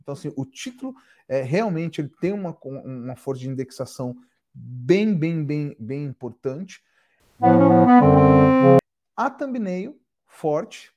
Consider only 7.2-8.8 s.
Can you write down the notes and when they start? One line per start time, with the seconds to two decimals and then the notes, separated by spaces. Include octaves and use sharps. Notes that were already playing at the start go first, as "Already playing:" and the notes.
7.41 A2 F3 B3
7.56 C#4
7.70 B3
7.85 B3
7.99 F#2 D3 G3 C4
8.15 C4
8.61 C#3 F3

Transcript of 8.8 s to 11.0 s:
A thumbnail forte.